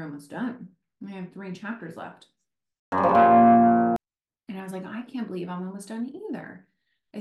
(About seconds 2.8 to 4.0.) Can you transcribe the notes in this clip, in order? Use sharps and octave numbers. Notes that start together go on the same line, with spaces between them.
F#2
G3
F3
C#3
A#2